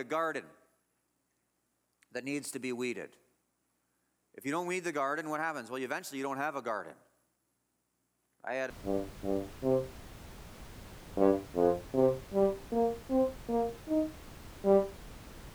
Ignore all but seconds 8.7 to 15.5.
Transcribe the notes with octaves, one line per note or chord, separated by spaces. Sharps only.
G2
G2
C3
G2
F2
C3
G3
A#3
C4
A#3
D#4
G3